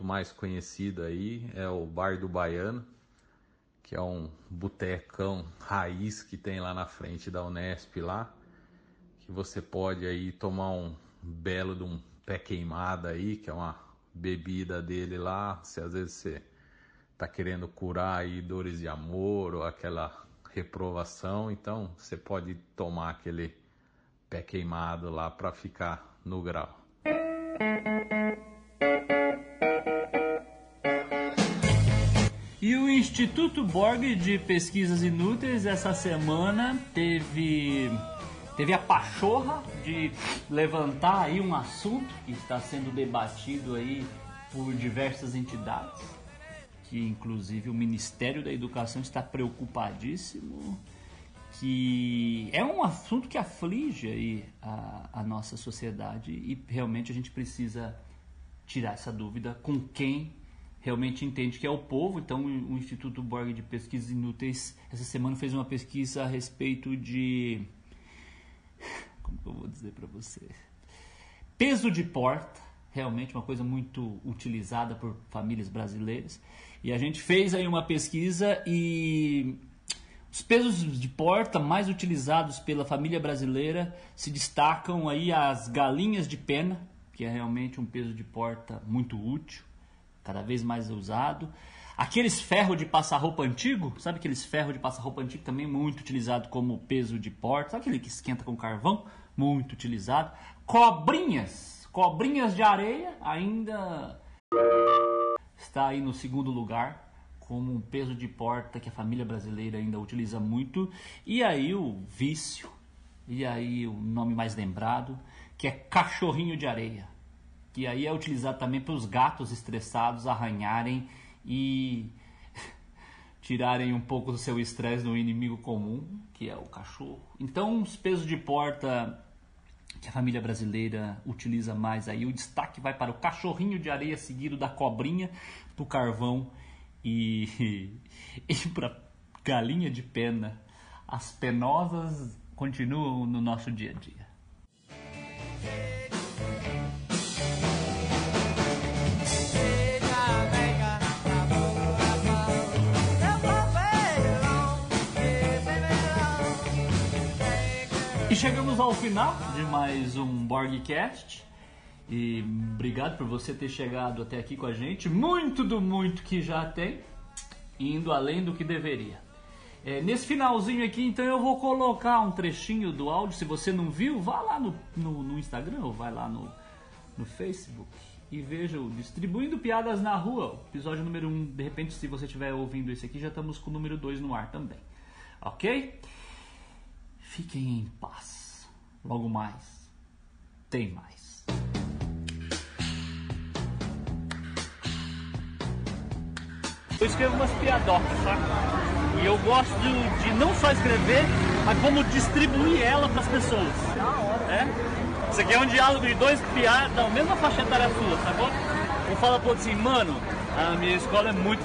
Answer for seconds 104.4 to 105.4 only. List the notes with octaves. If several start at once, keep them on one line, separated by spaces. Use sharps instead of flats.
F4 A#4 D5 D#6
D6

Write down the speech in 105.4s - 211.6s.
está aí no segundo lugar como um peso de porta que a família brasileira ainda utiliza muito. E aí o vício, e aí o nome mais lembrado, que é cachorrinho de areia. Que aí é utilizado também para os gatos estressados arranharem e tirarem um pouco do seu estresse no inimigo comum, que é o cachorro. Então, os pesos de porta que a família brasileira utiliza mais aí, o destaque vai para o cachorrinho de areia seguido da cobrinha, para o carvão e, e para galinha de pena. As penosas continuam no nosso dia a dia. Chegamos ao final de mais um Borgcast. E obrigado por você ter chegado até aqui com a gente. Muito do muito que já tem. indo além do que deveria. É, nesse finalzinho aqui, então eu vou colocar um trechinho do áudio. Se você não viu, vá lá no, no, no Instagram ou vai lá no, no Facebook e veja o Distribuindo Piadas na Rua, episódio número 1. Um. De repente, se você estiver ouvindo esse aqui, já estamos com o número 2 no ar também. Ok? Fiquem em paz. Logo mais, tem mais. Eu escrevo umas piadocas, sabe? E eu gosto de, de não só escrever, mas como distribuir ela para as pessoas. É? Isso aqui é um diálogo de dois piadas da mesma faixa etária sua, sacou? Um fala pro outro assim, mano, a minha escola é muito